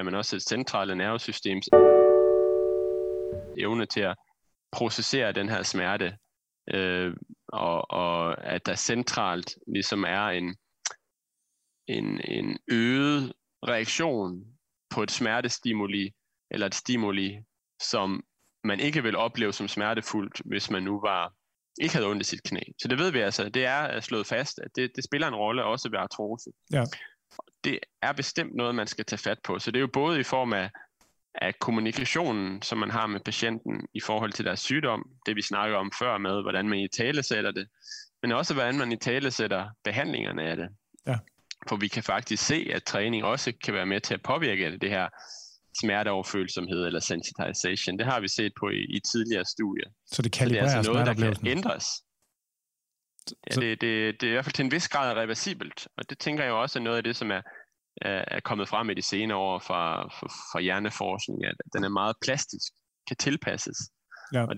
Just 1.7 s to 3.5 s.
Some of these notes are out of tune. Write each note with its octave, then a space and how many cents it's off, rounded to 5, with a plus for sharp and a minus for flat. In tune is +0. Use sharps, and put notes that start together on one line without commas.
F#4 +0 A4 -5 D5 +0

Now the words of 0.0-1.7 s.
men også det centrale nervesystems